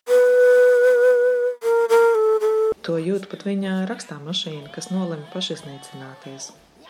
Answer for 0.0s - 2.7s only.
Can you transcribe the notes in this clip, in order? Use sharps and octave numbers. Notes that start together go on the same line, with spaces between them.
B4
A#4
A#4
A4
A4